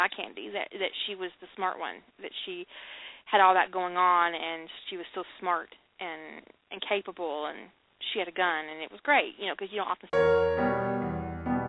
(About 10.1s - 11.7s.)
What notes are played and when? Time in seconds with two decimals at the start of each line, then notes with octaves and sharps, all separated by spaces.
10.13 E2 A#4 C#5
10.57 B2 G3 B3
11.01 E2
11.46 B2 G3 B3